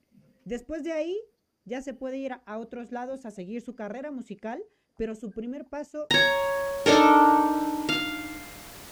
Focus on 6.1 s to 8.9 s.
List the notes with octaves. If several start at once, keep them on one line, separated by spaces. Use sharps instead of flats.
C#5 A#5
D4 D#4 A4 A#4
F5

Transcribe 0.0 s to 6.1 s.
Después de ahí, ya se puede ir a otros lados a seguir su carrera musical, pero su primer paso